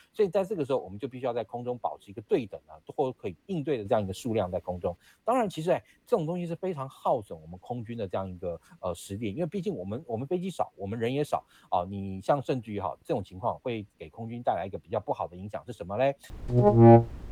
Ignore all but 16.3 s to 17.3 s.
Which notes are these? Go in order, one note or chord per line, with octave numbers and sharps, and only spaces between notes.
B2
G#3
A#2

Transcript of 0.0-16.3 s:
所以在这个时候，我们就必须要在空中保持一个对等啊，或可以应对的这样一个数量在空中。当然，其实哎，这种东西是非常耗损我们空军的这样一个呃实力，因为毕竟我们我们飞机少，我们人也少啊。你像甚至于哈这种情况会给空军带来一个比较不好的影响是什么嘞？